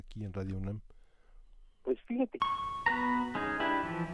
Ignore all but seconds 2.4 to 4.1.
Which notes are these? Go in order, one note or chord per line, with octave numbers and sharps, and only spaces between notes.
C#6
B3 F#4 B4 A#5
G#3 C#4 D#4 G#4
D4 E4 G4 B4
E3 F3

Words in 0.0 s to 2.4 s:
aquí en Radio UNAM. Pues fíjate